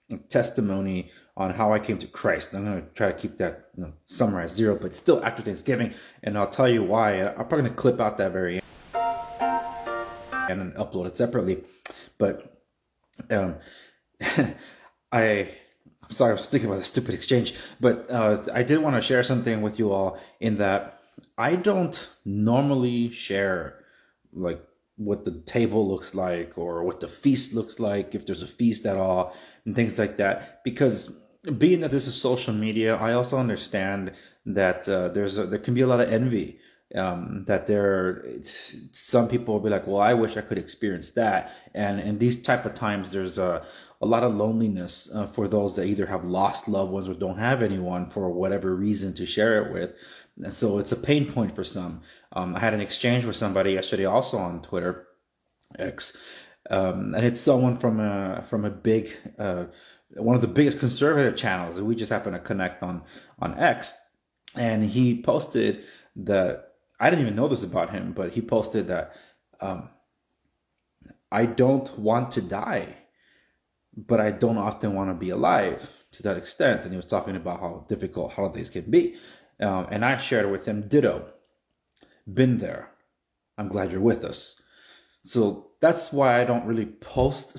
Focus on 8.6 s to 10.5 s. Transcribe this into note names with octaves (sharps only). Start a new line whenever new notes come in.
C4 A#4 F5
C4 F4 A#4 G5
F4 A#4 D5
C4 D5 G5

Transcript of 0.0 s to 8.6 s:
testimony on how I came to Christ. I'm going to try to keep that you know, summarized zero, but still after Thanksgiving. And I'll tell you why. I'm probably going to clip out that very